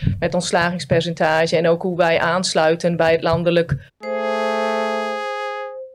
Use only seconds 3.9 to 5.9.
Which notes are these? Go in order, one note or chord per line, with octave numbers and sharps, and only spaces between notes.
A3 G#4 C5